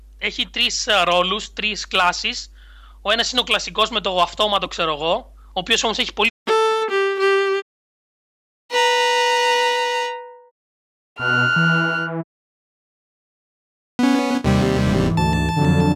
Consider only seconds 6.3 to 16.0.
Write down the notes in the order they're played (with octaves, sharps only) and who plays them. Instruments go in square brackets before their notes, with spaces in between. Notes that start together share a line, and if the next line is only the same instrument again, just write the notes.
[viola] A4
G4
G4
[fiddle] B4 A#5
[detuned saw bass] B2 [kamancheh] F6 F#6
[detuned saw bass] E3
[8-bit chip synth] B3 C#4
D#2 C3 G3
[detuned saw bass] E1 [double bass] G#2 E3
[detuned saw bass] D2 [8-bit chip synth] A5
[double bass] F2 F#3 [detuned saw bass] D3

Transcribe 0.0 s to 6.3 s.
έχει τρεις ε, ρόλους, τρεις κλάσεις. Ο ένας είναι ο κλασικός με το αυτόματο, ξέρω εγώ, ο οποίος όμως έχει πολύ